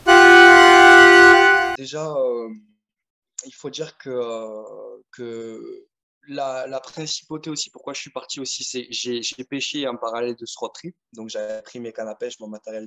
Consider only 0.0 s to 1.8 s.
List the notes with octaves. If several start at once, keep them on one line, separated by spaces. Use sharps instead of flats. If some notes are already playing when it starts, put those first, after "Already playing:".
F4 G4 F#5 F#6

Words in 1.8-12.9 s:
déjà, il faut dire que, que la, principauté aussi, pourquoi je suis parti aussi, c'est j'ai, j'ai pêché en parallèle de ce road trip. Donc, j'avais pris mes cannes à pêche, mon matériel